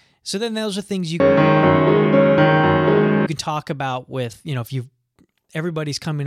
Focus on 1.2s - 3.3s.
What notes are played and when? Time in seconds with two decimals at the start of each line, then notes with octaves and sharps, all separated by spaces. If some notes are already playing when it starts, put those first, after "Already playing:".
Already playing: F#2 D#3 G#3 C#4
1.37 D#3
1.63 F#2
1.87 G#3
2.13 C#4
2.38 D#3
2.63 F#2
2.88 G#3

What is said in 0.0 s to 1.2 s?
So then those are things you